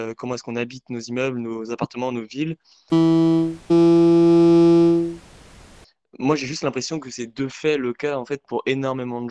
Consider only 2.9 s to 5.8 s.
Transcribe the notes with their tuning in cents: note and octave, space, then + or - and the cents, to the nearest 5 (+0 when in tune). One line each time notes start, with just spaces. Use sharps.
E3 -10
E3 +40